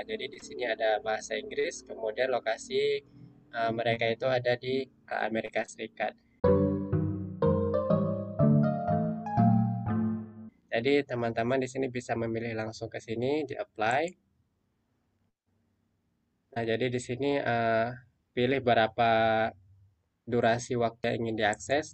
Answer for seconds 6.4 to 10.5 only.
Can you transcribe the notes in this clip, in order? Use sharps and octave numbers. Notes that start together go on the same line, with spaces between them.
F#2 D3 G3 B4 C#5
G2 D#3 F#3
F#2 D#3 G#3 A#4 C5
C5 D5
G#2 E3 G3 C#5 D#5
G2 D3 F#3 A3 D5 E5
D#5 F5
G#2 E3 A3 D#5 F5
G#5
A#2 F#3 A3 F5 G5
G#2 F3 A3